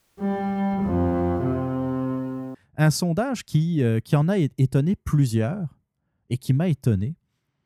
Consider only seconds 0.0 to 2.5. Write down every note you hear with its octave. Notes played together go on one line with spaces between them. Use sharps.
G3
F2
C3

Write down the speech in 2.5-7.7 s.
un sondage qui, euh, qui en a étonné plusieurs et qui m'a étonné,